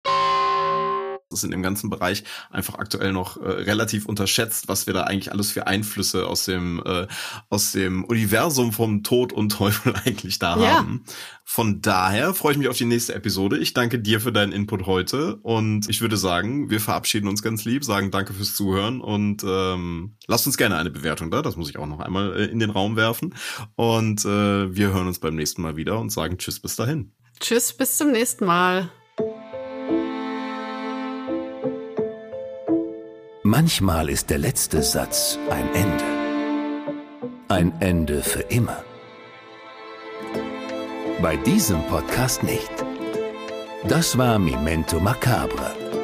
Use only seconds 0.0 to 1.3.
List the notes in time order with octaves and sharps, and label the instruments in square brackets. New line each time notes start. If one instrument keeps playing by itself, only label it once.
[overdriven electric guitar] G4 C#5 [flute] C6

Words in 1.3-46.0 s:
ist in dem ganzen Bereich einfach aktuell noch äh, relativ unterschätzt, was wir da eigentlich alles für Einflüsse aus dem äh, aus dem Universum vom Tod und Teufel eigentlich da ja. haben. Von daher freue ich mich auf die nächste Episode. Ich danke dir für deinen Input heute und ich würde sagen, wir verabschieden uns ganz lieb, sagen danke fürs Zuhören und ähm, lasst uns gerne eine Bewertung da. Das muss ich auch noch einmal äh, in den Raum werfen und äh, wir hören uns beim nächsten Mal wieder und sagen Tschüss bis dahin. Tschüss bis zum nächsten Mal. Manchmal ist der letzte Satz ein Ende. Ein Ende für immer. Bei diesem Podcast nicht. Das war Memento Macabre,